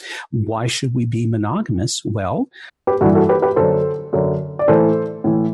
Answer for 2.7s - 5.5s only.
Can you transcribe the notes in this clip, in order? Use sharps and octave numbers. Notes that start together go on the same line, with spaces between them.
G4 B4
G2 E3 F#4 A4
F#4 A4
G4 B4
G4 B4
F#2 D3 A4 C5
F#2 D3
D5
A2 E3 A4 C5
A2 E3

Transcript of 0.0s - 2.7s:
Why should we be monogamous? Well,